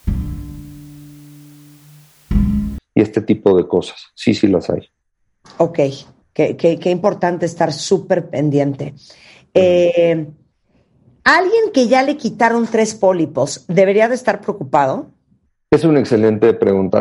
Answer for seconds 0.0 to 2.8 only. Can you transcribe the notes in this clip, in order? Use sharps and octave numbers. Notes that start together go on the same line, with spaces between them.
D3
C#2 G#3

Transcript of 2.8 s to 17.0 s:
y este tipo de cosas. Sí, sí las hay. Ok, qué, qué, importante estar súper pendiente. Eh, ¿Alguien que ya le quitaron tres pólipos debería de estar preocupado? Es una excelente pregunta.